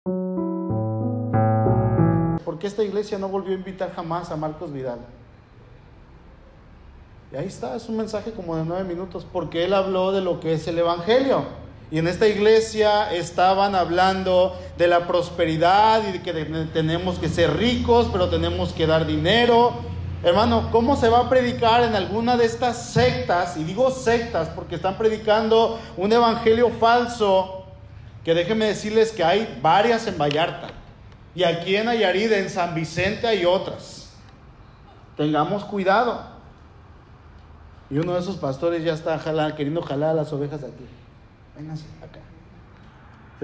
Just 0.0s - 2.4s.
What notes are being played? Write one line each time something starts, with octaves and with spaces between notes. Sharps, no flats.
F#3
E4
A2
B3
A2
B1
E3